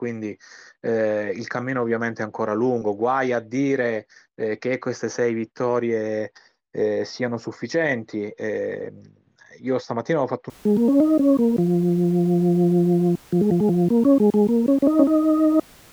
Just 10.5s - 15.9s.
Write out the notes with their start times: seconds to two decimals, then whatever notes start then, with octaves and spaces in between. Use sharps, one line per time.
10.65 G#3
10.77 A#3
10.88 C#4
11.00 D#4
11.19 C#4
11.39 A#3
11.58 F3
13.32 F3
13.41 G#3
13.51 F3
13.60 G#3
13.69 F3
13.90 A#3
14.05 C#4
14.20 G#3
14.34 G#3
14.48 A#3
14.68 C#4
14.82 C#4
14.87 D#4
14.99 C#4
15.07 D#4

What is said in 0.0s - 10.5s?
Quindi eh, il cammino ovviamente è ancora lungo, guai a dire eh, che queste sei vittorie eh, siano sufficienti. Eh, io stamattina ho fatto